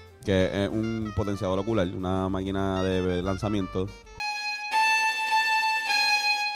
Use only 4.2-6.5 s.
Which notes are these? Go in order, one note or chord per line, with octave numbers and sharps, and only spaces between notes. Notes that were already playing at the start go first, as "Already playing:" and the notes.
Already playing: G#5
A5
A5
G#5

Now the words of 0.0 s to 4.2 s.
que es un potenciador ocular, una máquina de lanzamiento